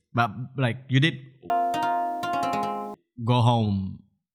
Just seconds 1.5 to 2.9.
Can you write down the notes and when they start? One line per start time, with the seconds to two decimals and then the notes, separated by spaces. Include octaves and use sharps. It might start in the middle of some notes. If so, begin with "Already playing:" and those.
Already playing: A#3 C4 F4
1.74 D#4
1.82 F4
2.23 F4
2.33 C#4
2.43 C4
2.53 G#3
2.63 C4